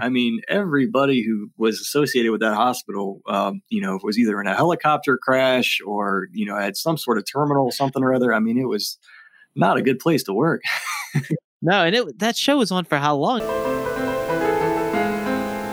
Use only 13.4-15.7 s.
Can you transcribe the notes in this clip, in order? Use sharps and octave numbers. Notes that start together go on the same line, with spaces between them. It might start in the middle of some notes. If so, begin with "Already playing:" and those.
Already playing: E3 A3 D5 E5
C5
C3 C5
B4
C4
C5
E3 B4
G#4
A4
E3 A4
A4
G#3 F5
C4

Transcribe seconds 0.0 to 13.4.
I mean, everybody who was associated with that hospital, um, you know, was either in a helicopter crash or you know had some sort of terminal, something or other. I mean, it was not a good place to work. No, and it that show was on for how long?